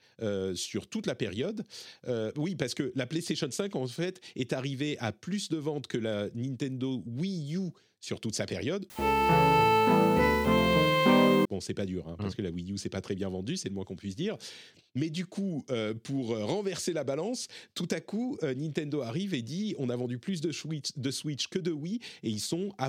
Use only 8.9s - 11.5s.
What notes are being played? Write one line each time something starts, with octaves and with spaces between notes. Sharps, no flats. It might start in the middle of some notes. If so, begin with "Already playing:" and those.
C#2 A4
C#3 E3
A2
E3 G3 B3
D2 B4
C3 F3 A3 C5
D#3
G3 B3 D#4 G4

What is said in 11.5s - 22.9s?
Bon, c'est pas dur, hein, parce que la Wii U, c'est pas très bien vendu, c'est le moins qu'on puisse dire. Mais du coup, euh, pour euh, renverser la balance, tout à coup, euh, Nintendo arrive et dit on a vendu plus de Switch, que de Wii, et ils sont a